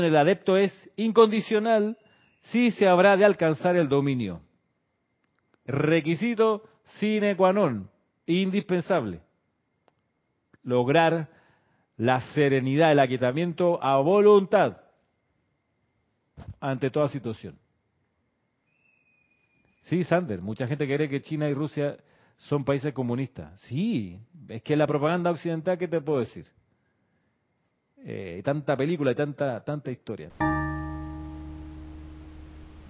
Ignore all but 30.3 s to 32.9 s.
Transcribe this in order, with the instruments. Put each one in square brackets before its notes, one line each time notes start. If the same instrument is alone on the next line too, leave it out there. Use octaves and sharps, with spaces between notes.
[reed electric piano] D2 D#4 G#5 A#5 D6 A6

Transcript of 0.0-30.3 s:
en el adepto es incondicional si se habrá de alcanzar el dominio. Requisito sine qua non, indispensable. Lograr la serenidad, el aquietamiento a voluntad ante toda situación. Sí, Sander, mucha gente cree que China y Rusia son países comunistas. Sí, es que la propaganda occidental, ¿qué te puedo decir? Eh, tanta película y tanta, tanta historia,